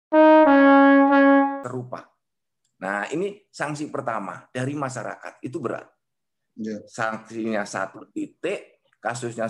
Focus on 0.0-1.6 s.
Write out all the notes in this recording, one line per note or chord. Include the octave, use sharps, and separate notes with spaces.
D#4
C#4
C#4